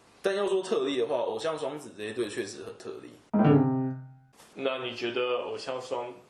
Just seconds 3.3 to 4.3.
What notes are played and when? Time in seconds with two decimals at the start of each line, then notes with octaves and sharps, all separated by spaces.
3.34 G#2
3.39 A2
3.44 D3
3.50 C#3
3.55 C3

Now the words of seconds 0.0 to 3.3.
但要说特例的话，偶像双子这一对确实很特例。